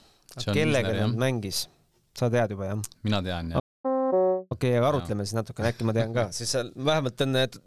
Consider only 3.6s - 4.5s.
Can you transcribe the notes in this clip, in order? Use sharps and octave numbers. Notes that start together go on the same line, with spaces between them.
C4
F#3